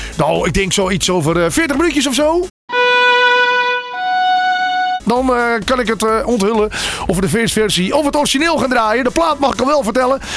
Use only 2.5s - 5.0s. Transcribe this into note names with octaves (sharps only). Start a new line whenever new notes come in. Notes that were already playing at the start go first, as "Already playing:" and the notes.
B4
F#5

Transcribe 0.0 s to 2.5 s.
Nou, ik denk zoiets over eh, 40 minuutjes of zo.